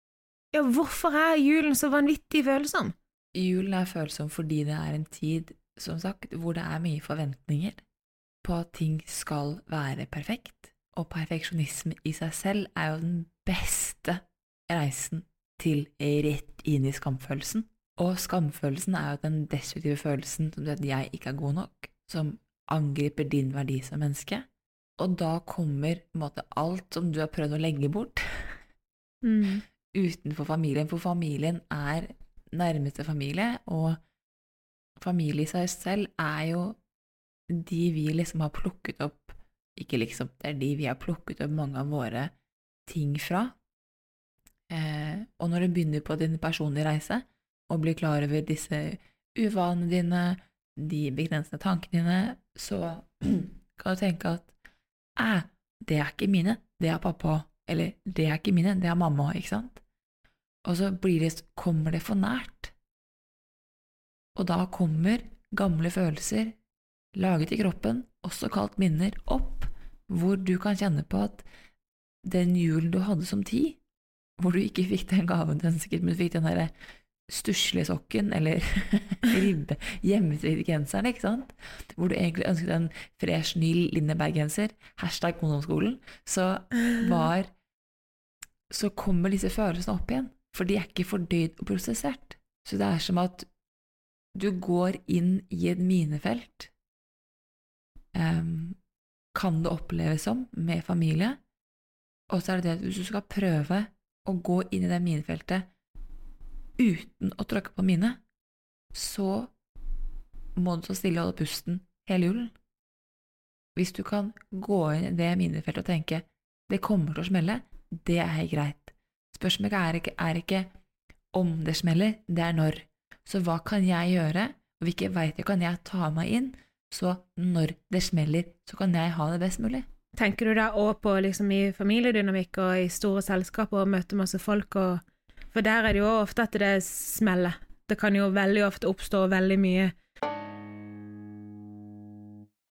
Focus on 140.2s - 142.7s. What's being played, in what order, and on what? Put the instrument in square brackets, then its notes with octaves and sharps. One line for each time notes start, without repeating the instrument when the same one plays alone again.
[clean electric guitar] G#2 C#5 D#5 [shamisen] D4